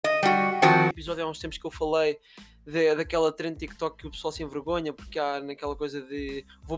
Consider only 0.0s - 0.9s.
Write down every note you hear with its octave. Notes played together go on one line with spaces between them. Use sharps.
D#5
G3 F#4
D#3 F3 C4 F#4